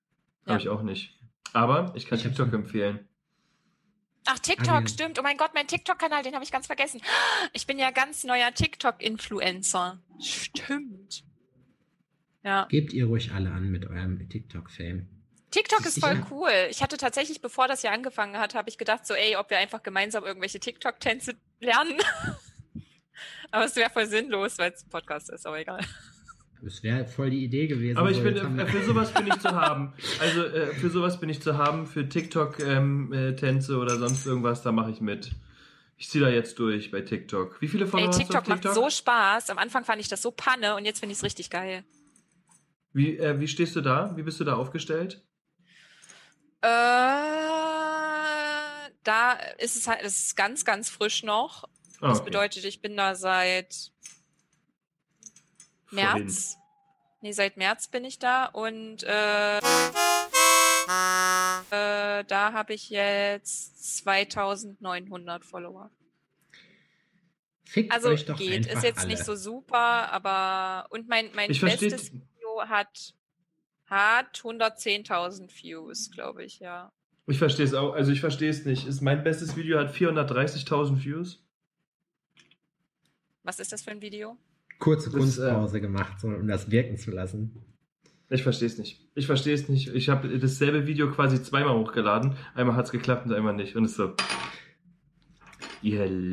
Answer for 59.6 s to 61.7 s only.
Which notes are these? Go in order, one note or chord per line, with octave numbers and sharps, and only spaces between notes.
E3 B3 C#4
F4 G#4
E4 C5 C#6
F#3